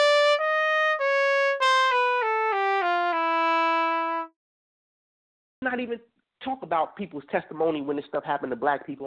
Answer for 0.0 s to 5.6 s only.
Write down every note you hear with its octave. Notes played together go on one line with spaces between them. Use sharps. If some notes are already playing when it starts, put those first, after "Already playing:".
Already playing: D5
D#5
C#5
C5
B4
A4
G4
F4
E4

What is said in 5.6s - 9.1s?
not even talk about people's testimony when this stuff happened to black people